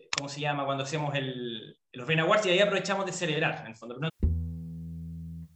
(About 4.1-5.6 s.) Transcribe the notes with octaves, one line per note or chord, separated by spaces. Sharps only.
E2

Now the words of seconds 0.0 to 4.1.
¿cómo se llama? Cuando hacemos el, los Brain Awards y ahí aprovechamos de celebrar, en el fondo, no